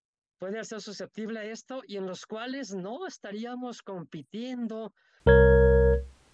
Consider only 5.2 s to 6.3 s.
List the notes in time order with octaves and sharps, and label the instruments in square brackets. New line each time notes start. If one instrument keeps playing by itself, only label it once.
[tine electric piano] C2 A#4 C#5 G#6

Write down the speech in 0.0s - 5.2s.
puede ser susceptible a esto y en los cuales no estaríamos compitiendo